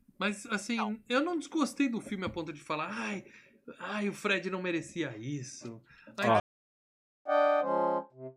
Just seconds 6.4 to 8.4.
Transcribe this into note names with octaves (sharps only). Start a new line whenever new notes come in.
D4 D5 D#5 F#5 G5
F3 G#3 C#4 C5
C3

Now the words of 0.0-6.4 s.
Mas assim, Não. eu não desgostei do filme a ponto de falar, ai, ai, o Fred não merecia isso. Ai, Ó.